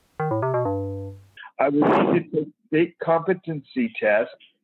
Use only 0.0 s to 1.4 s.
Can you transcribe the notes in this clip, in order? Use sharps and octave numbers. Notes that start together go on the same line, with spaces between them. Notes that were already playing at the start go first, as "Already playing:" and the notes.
D#3
A2
C3
B2
G2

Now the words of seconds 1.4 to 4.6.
I would need to take state competency tests